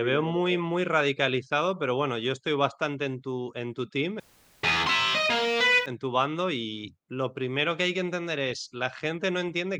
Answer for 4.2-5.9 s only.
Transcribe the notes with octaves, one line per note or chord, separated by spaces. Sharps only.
E2
E5 C6
D#5
A#3
B4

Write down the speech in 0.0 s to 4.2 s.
Me veo muy, muy radicalizado, pero bueno, yo estoy bastante en tu, en tu team,